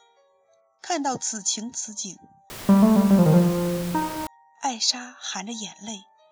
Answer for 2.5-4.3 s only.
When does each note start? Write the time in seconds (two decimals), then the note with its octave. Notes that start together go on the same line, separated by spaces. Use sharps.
2.69 G3
2.82 A3
2.96 G3
3.10 G3
3.18 F3
3.26 D#3
3.34 F3
3.94 D#4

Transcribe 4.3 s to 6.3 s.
艾莎含着眼泪，